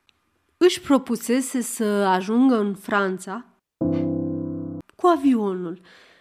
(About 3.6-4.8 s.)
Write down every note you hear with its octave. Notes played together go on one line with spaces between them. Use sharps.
G2 E3 C4 E4